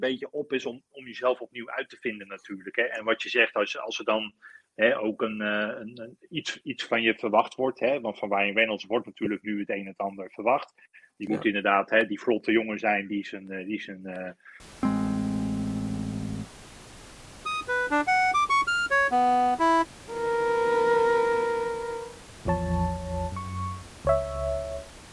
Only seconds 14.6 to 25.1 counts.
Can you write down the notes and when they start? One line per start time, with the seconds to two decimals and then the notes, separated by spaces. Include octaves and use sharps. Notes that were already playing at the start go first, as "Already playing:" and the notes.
14.83 A1 G#3 C4
17.46 D#6
17.68 B4
17.91 D4
18.07 F#5
18.34 D6
18.50 C#6
18.67 F6
18.91 C#5
19.11 B3
19.59 E4
20.12 A#4 B4
22.45 A1 E2 F3 C#5 A5
23.32 F#2 C#6
24.05 C#2 C#5 E5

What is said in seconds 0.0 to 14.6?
beetje op is om, om jezelf opnieuw uit te vinden natuurlijk. Hè. En wat je zegt, als, als er dan hè, ook een, uh, een, een, iets, iets van je verwacht wordt, hè, want van Ryan Reynolds wordt natuurlijk nu het een en het ander verwacht. Die moet inderdaad hè, die vlotte jongen zijn die zijn, uh, die zijn